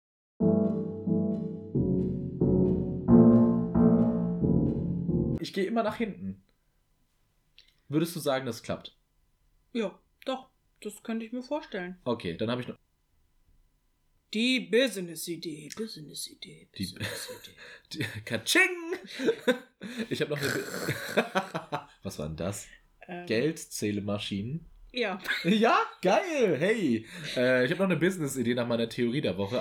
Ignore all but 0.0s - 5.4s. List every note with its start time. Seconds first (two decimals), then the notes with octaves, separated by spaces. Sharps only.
0.40 G2 E3 A3
1.07 G2 E3 A3
1.74 F1 E2 C#3 F#3
2.40 F1 E2 C#3 F#3
3.08 A#1 A#2 F3 A3
3.75 A#1 A#2 F3 A3
4.41 F1 D#2 C#3 F3
5.08 F1 D#2 C#3 F3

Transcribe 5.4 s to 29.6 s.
Ich gehe immer nach hinten. Würdest du sagen, das klappt? Ja, doch. Das könnte ich mir vorstellen. Okay, dann habe ich noch. Die Business-Idee, Business-Idee, Die- Business-Idee. Katsching! Ich habe noch eine. Was war denn das? Ähm, Geldzählemaschinen. Ja. Ja, geil, hey. Äh, ich habe noch eine Business-Idee nach meiner Theorie der Woche.